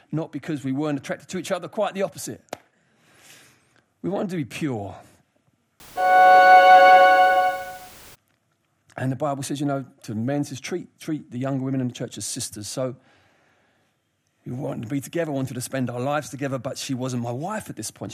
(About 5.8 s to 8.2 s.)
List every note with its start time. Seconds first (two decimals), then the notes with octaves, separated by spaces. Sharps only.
6.02 C#5 F#5